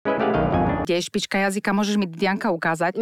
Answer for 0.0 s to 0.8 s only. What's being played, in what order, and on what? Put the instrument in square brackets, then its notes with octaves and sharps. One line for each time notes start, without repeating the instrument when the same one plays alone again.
[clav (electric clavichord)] G#3 C#4 E4 B4 D#5 E5
A3 G4 F5 F#5 G#5
B1 D#3 D#5 F5
G#1 F2 G#5
C#3 D4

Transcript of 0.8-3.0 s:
kde je špička jazyka? Môžeš mi, Dianka, ukázať?